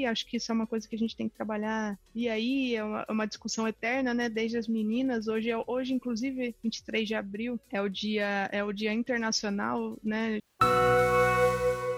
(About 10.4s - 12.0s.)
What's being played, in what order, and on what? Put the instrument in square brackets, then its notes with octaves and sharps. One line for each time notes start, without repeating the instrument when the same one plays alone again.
[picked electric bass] B1 B2 [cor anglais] F#4 [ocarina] B4 [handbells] E6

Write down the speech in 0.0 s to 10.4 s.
acho que isso é uma coisa que a gente tem que trabalhar. E aí é uma, uma discussão eterna, né? Desde as meninas. Hoje, é, hoje inclusive, 23 de abril é o dia é o dia internacional, né?